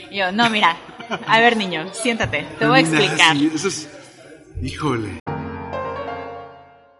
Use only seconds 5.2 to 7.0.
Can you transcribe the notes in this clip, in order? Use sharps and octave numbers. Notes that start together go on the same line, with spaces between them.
F#1 F2 C#3 A3 A#4
C5
A#4
C#5
F5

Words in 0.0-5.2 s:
Y yo, no, mira, a ver niño, siéntate, te voy a explicar. Eso es. Híjole.